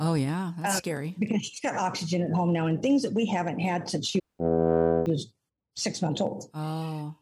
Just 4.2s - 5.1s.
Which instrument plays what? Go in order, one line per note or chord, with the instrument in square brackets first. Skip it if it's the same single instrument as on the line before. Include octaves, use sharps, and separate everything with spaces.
[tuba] E2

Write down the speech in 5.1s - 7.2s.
was six months old. Oh.